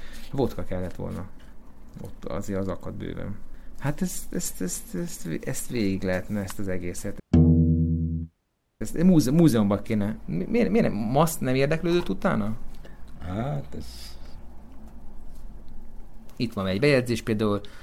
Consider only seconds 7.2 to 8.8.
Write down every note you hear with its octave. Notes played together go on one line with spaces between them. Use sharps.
E2 D#3